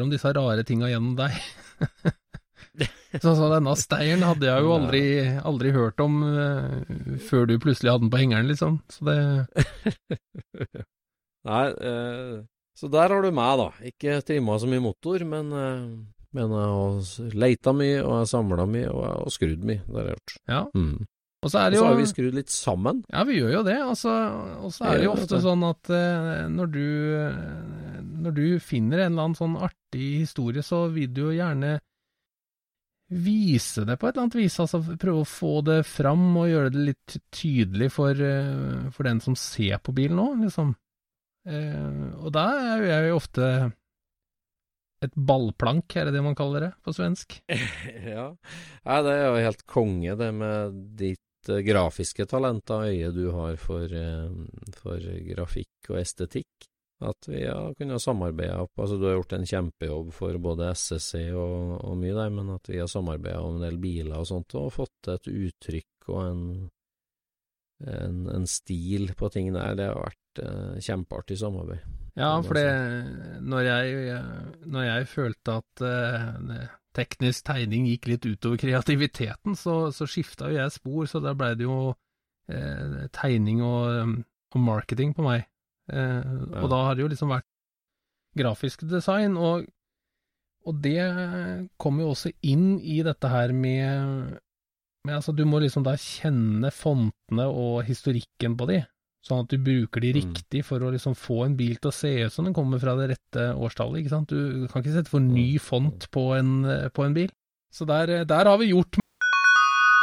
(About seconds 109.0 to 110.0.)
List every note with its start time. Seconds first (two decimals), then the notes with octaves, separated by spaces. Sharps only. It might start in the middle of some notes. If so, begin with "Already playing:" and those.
109.21 F#6
109.33 C#6
109.44 F#6
109.56 D#6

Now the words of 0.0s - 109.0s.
om disse rare tinga gjennom deg. Sånn som denne steiren hadde jeg jo aldri, aldri hørt om eh, før du plutselig hadde den på hengeren, liksom. Så det Nei, eh, så der har du meg, da. Ikke trimma så mye motor, men, eh, men jeg har leita mye, og jeg har samla mye, og jeg har skrudd mye. Det har jeg gjort. Ja. Mm. Og så er Og det så jo har vi skrudd litt sammen. Ja, vi gjør jo det. Altså, og så er det jo ofte sånn at eh, når du eh, når du finner en eller annen sånn artig historie, så vil du jo gjerne vise det på et eller annet vis. Altså prøve å få det fram og gjøre det litt tydelig for, eh, for den som ser på bilen òg, liksom. Og da er jeg jo ofte et ballplank, er det det man kaller det på svensk? ja. Nei, det er jo helt konge, det med uh, grafiske talent av øyet du har for, uh, for, grafikk og estetikk. At vi har kunnet samarbeide opp Altså, du har gjort en kjempejobb for både SSC og, og mye der, men at vi har samarbeida om en del biler og sånt, og fått et uttrykk og en, en, en stil på ting der. Det har vært eh, kjempeartig samarbeid. Ja, for det Når jeg, når jeg følte at uh, teknisk tegning gikk litt utover kreativiteten, så, så skifta jo jeg spor, så der blei det jo eh, tegning og, og, marketing på meg. Eh, ja. Og da har det jo liksom vært grafisk design, og, og det kommer jo også inn i dette her med, med Altså, du må liksom da kjenne fontene og historikken på de. Sånn at du bruker de mm. riktig for å liksom få en bil til å se ut som den kommer fra det rette årstallet. ikke sant? Du kan ikke sette for ny mm. font på en, på en bil. Så der, der, har vi gjort